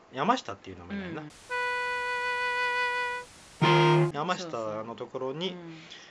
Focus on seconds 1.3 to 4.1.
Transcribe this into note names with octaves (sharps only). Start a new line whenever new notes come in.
B4
D#3 F4 A#4 C6